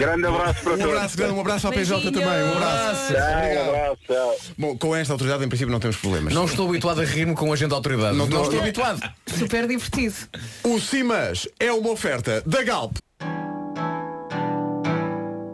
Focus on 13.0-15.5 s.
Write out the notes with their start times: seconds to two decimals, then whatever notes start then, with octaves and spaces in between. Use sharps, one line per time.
13.20 E2 D3 G3 C#4
13.76 E3 A3 C#4 E4
14.30 E2 B2 G3 D4
14.84 A2 E3 G3 C#4 E4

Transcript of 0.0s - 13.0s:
Grande abraço para Um todos. abraço grande, um abraço à PJ Beijinhos. também, um abraço. Tchau, um abraço. Bom, com esta autoridade em princípio não temos problemas. Não estou habituado a rir-me com um agente de autoridade. Não Não, estou- estou habituado. Super divertido. O Simas é uma oferta da Galp.